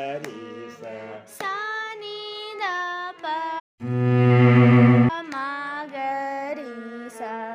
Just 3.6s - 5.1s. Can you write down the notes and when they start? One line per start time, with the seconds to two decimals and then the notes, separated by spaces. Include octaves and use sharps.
3.84 B2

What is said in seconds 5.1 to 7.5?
ma ga ri sa